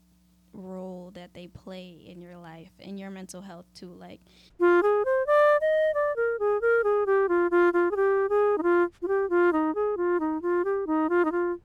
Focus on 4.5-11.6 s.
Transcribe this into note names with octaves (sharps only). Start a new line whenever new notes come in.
F4
G#4
C5
D5
D#5
D5
A#4
G#4
A#4
G#4
G4
F4
F4
F4
G#4
G4
G#4
D#4
F4
F4
G4
F4
D#4
G#4
F4
D#4
F4
G4
D#4
F4
D#4
F4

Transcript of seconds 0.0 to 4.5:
role that they play in your life and your mental health too. Like,